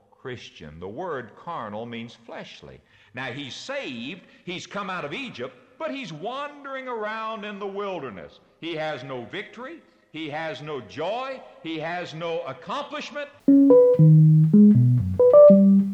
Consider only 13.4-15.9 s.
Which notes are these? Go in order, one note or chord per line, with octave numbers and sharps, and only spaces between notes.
C#4
B4
D#3
G#3
B2
F#2
B4
D5
G3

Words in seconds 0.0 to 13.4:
Christian. The word carnal means fleshly. Now he's saved, he's come out of Egypt, but he's wandering around in the wilderness. He has no victory, he has no joy, he has no accomplishment.